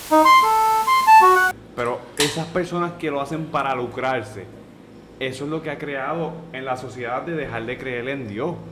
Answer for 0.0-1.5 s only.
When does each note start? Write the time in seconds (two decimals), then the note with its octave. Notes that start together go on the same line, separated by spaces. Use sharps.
0.11 D#4
0.25 C6
0.43 A4
0.87 C6
1.07 A5
1.22 F#4
1.36 F#5